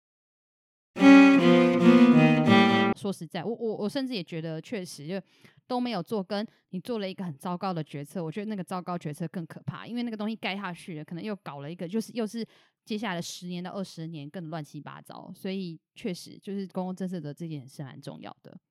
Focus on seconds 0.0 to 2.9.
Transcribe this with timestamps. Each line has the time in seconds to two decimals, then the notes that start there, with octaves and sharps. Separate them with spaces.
0.97 G3 C#4
1.39 F3 B3
1.81 F3 A#3 B3
2.13 D#3
2.46 A2 G3 A#3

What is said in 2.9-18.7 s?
说实在，我我我甚至也觉得确实就。都没有做，跟你做了一个很糟糕的决策，我觉得那个糟糕决策更可怕，因为那个东西盖下去了，可能又搞了一个，就是又是接下来的十年到二十年更乱七八糟，所以确实就是公共政策的这件事蛮重要的。